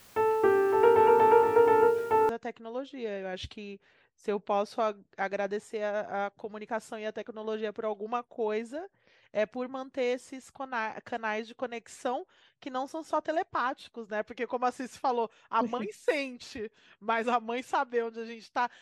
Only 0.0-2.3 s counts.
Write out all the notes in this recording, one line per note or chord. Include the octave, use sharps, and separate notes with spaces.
A4
G4
A4
A#4
A4
A#4
A4
A#4
A4
A#4
A4
A#4
A4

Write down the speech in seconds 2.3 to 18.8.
à tecnologia. Eu acho que se eu posso agradecer a, a comunicação e a tecnologia por alguma coisa, é por manter esses canais de conexão que não são só telepáticos, né? Porque, como a Cis falou, a mãe sente, mas a mãe saber onde a gente está,